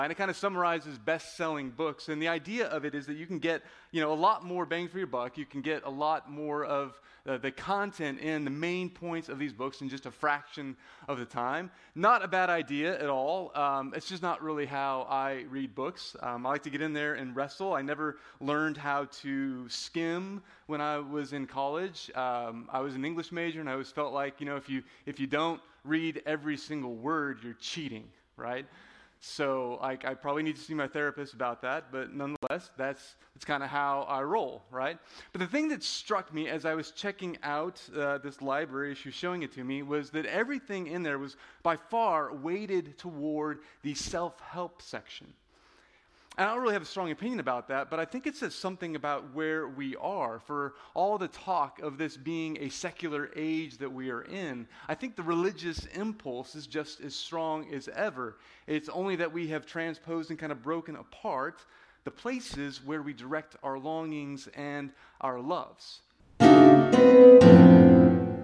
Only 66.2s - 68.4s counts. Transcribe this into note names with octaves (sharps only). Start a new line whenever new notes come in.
C#3 A#3 D4 D#4 F#4 E5
B3 C4 B4 D#5
F#2 A2 F3 B3 C4 D4